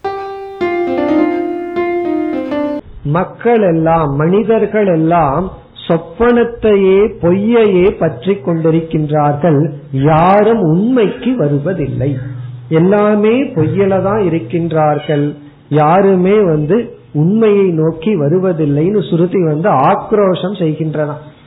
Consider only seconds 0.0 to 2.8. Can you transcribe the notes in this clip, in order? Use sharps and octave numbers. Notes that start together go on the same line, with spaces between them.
G4
F4
C4
D4
D#4
F4
F4
D#4
C4
D4